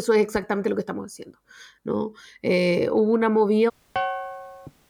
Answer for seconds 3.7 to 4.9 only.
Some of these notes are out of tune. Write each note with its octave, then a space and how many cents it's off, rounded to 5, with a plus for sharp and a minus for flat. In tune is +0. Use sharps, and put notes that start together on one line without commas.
C#5 -30 F#5 +35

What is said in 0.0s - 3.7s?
eso es exactamente lo que estamos haciendo. ¿no? Eh, hubo una movida